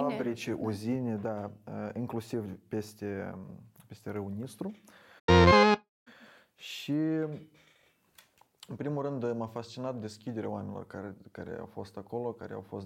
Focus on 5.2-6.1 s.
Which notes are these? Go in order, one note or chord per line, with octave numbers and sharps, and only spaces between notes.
F2 A#4
C5
G#3